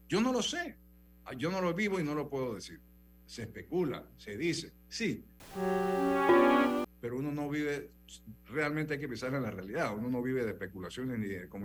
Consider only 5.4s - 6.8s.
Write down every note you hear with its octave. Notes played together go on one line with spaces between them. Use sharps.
F#3 G4
C#4
B3 D4 F4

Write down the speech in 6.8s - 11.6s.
pero uno no vive, realmente hay que pensar en la realidad, uno no vive de especulaciones ni de, como